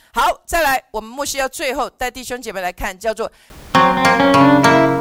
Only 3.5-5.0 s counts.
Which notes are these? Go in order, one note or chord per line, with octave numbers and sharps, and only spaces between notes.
F#3 C4
C4
A#3
C#4
C#3
D4
A#3 E4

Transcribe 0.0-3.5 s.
好，再来，我们牧师要最后带弟兄姐妹来看，叫做